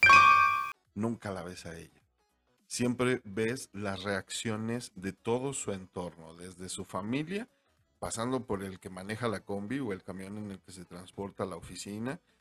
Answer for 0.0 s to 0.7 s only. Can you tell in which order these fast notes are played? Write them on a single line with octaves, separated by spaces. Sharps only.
D7 G6 C#6 D#7 D6